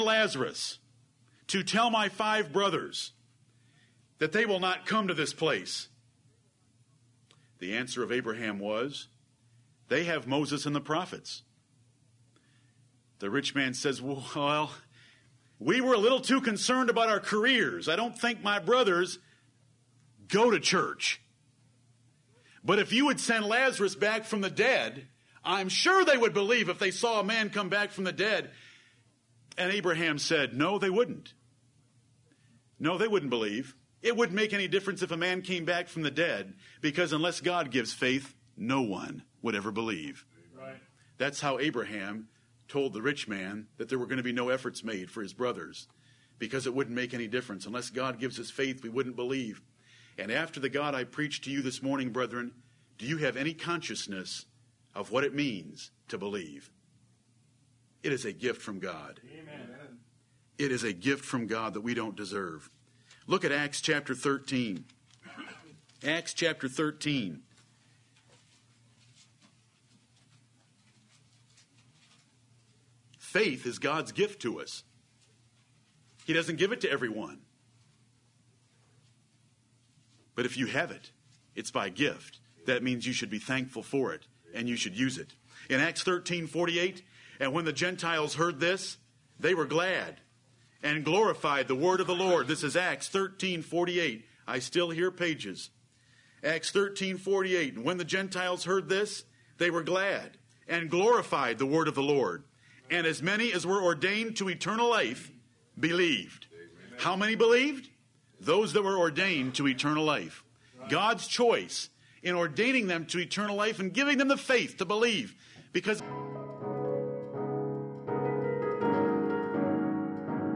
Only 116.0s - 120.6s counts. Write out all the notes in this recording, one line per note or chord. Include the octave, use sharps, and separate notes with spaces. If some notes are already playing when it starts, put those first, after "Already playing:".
Already playing: C#3 G#3 B3 D#4 B5
B5
D#5
C#3 G#3 B3 D#4 C#5
B4
C#5
C#3 G#3 B3 D#4
C#3 G#3 B3 D#4 A#4
B4
A#4
G#4
G#2 D#3 F#3 A#3 C#4 A#4
A#4
G#4
A#4
G#2 D#3 F#3 A#3 C#4 C#5
G#2 D#3 F#3 A#3 C#4